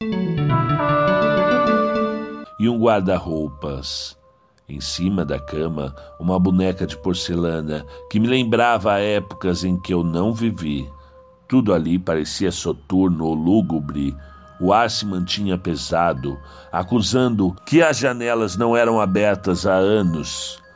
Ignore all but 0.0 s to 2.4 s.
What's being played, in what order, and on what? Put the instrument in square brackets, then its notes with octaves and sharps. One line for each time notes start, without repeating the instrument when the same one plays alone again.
[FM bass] A3
F#3
E3
D3
[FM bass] B2 [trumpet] E4
[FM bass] D3
[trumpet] D4
[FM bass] D3
F#3
A3
F#3
B3
A3
A3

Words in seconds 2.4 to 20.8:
e um guarda-roupas. Em cima da cama, uma boneca de porcelana que me lembrava épocas em que eu não vivi. Tudo ali parecia soturno ou lúgubre. O ar se mantinha pesado, acusando que as janelas não eram abertas há anos.